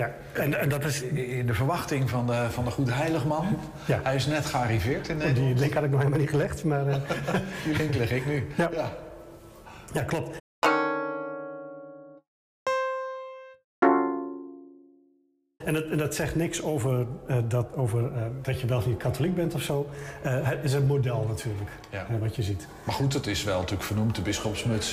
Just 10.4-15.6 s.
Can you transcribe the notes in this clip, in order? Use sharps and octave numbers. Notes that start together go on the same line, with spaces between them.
D3 D#3 C#4
C5
C#4 F4 F#4 A4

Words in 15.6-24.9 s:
En dat, en dat zegt niks over, eh, dat, over eh, dat je niet katholiek bent of zo. Eh, het is een model natuurlijk, Ja. wat je ziet. Maar goed, het is wel natuurlijk vernoemd, de bisschopsmuts,